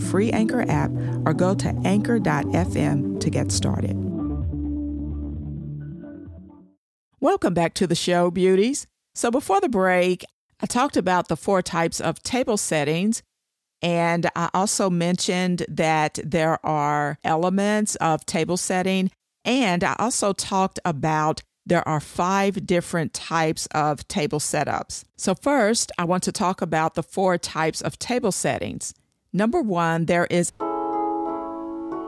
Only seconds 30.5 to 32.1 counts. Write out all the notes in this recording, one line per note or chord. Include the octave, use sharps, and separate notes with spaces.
G#3 C#4 E4 A4
G#4
A3 C#4 E4
A3 F#4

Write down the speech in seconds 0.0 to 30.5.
free Anchor app or go to anchor.fm to get started. Welcome back to the show, beauties. So before the break, I talked about the four types of table settings and I also mentioned that there are elements of table setting and I also talked about there are five different types of table setups. So, first, I want to talk about the four types of table settings. Number one, there is